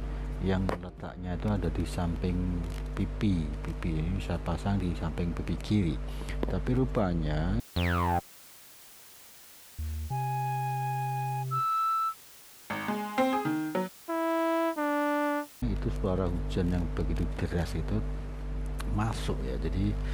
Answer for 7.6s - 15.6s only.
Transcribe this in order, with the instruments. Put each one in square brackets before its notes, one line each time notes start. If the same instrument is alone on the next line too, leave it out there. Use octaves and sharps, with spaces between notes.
[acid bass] F2
[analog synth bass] D#2
[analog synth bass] C3 [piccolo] G#5
[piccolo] E6
[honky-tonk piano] G#1
G#3
C4
G#4
D#3
F#3
[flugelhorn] E4
D4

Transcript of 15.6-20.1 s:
itu suara hujan yang begitu deras itu masuk ya. Jadi